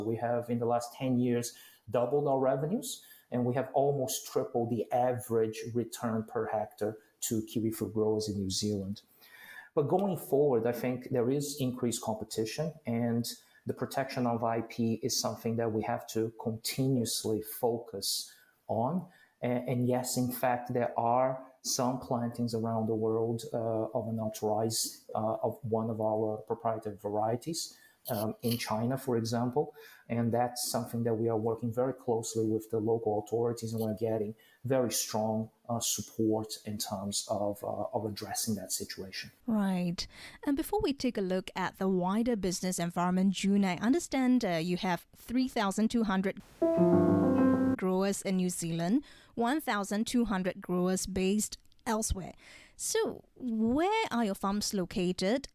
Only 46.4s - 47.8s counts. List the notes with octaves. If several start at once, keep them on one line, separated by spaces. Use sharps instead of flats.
E4
F3
G2
G2
C4
C4
C4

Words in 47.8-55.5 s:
growers in New Zealand, 1,200 growers based elsewhere. So, where are your farms located,